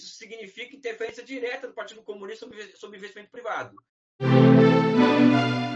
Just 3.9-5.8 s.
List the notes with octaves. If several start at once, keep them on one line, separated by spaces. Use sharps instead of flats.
C3 E3 A3 C4 G4
A4
B2 B3 D4 B4
F5